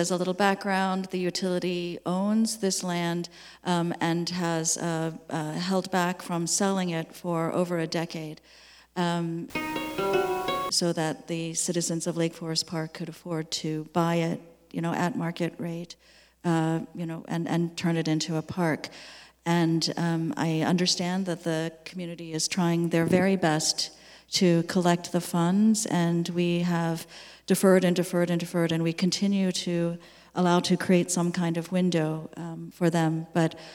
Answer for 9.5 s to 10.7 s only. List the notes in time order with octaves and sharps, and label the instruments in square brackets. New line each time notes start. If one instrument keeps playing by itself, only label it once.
[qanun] D#4
C#5
G3
F#4
C#5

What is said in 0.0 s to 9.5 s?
as a little background, the utility owns this land um, and has uh, uh, held back from selling it for over a decade um,